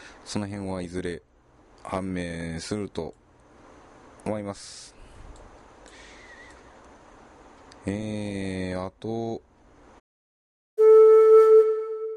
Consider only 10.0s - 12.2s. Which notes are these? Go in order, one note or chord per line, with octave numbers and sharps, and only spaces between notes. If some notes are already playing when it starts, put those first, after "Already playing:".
A4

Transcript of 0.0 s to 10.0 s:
その辺はいずれ判明すると思います。えー、あと、